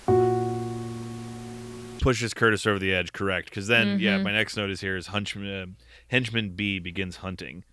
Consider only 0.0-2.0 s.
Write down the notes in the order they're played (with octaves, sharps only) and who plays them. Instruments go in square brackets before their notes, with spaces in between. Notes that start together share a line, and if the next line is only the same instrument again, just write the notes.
[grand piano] A#2 F#4